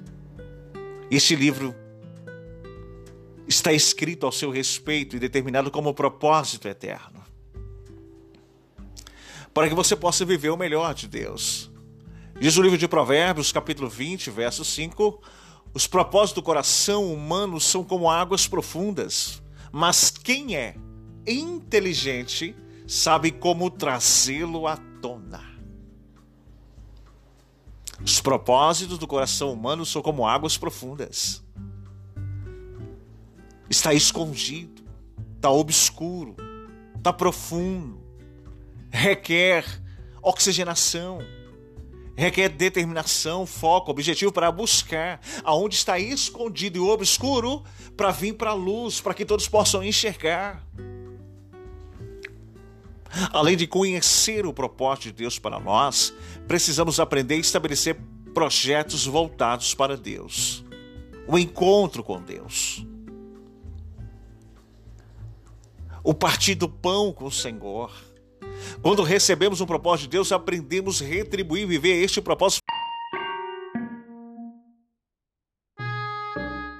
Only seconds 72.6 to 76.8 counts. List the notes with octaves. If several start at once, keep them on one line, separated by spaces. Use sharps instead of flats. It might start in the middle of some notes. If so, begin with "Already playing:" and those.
A#5
F#4 G4 F5 A#5
A#3
B2 G#4
C2 D4 G#4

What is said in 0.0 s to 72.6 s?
este livro está escrito ao seu respeito e determinado como propósito eterno. Para que você possa viver o melhor de Deus. Diz o livro de Provérbios, capítulo 20, verso 5: Os propósitos do coração humano são como águas profundas, mas quem é inteligente sabe como trazê-lo à tona. Os propósitos do coração humano são como águas profundas. Está escondido, está obscuro, está profundo, requer oxigenação, requer determinação, foco, objetivo para buscar aonde está escondido e obscuro para vir para a luz, para que todos possam enxergar. Além de conhecer o propósito de Deus para nós, precisamos aprender a estabelecer projetos voltados para Deus. O encontro com Deus. O partir do pão com o Senhor. Quando recebemos um propósito de Deus, aprendemos a retribuir e viver este propósito